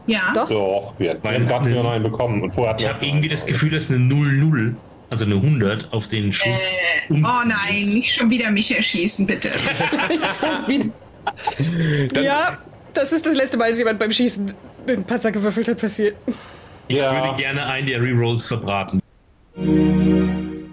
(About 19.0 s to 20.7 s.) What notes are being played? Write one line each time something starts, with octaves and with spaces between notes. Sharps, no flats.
D#2 F#3 D#4 A#4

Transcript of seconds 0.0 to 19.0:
Ja. Doch? Doch, wir wir Weil- gerade wieder noch einen bekommen. Und vorher hatten Ich habe irgendwie das Gefühl, dass eine 0-0, also eine 100 auf den Schuss. Äh, oh nein, ist. nicht schon wieder mich erschießen, bitte. Dann- ja, das ist das letzte Mal, dass jemand beim Schießen den Panzer gewürfelt hat, passiert. Ich Ja. würde gerne einen der Rerolls verbraten.